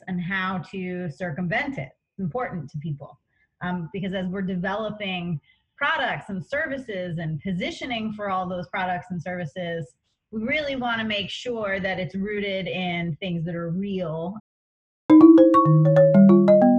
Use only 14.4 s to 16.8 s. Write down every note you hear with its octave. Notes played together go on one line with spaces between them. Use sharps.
D#4
E4
C5
C#6
D#3
C#5
C#5
G3
F4
D#5
B3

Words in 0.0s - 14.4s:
and how to circumvent it. It's important to people um, because as we're developing products and services and positioning for all those products and services we really want to make sure that it's rooted in things that are real